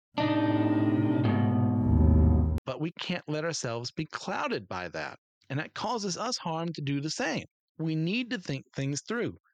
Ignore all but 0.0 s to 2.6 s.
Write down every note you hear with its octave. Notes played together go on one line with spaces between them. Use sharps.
A2 C3 D4 D#4
G#2 B2
A1 D#2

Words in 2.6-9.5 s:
But we can't let ourselves be clouded by that. And that causes us harm to do the same. We need to think things through.